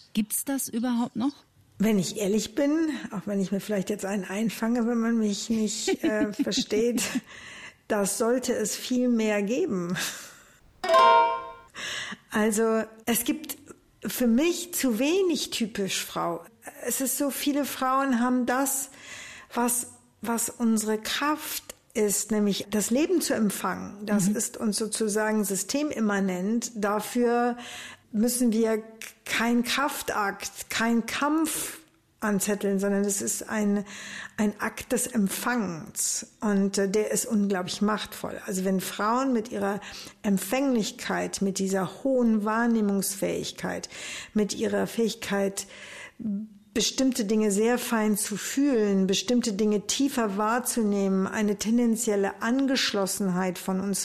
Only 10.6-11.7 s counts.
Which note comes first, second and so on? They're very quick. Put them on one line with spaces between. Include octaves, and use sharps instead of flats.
F#4 E4 C5 A#4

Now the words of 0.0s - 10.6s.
Gibt's das überhaupt noch? Wenn ich ehrlich bin, auch wenn ich mir vielleicht jetzt einen einfange, wenn man mich nicht äh, versteht, das sollte es viel mehr geben.